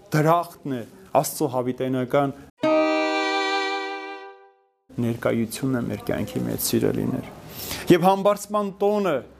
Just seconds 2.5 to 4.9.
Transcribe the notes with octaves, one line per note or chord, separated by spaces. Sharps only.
D#4 G4 B4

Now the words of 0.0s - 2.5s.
դրախտն է Աստծո հավիտենական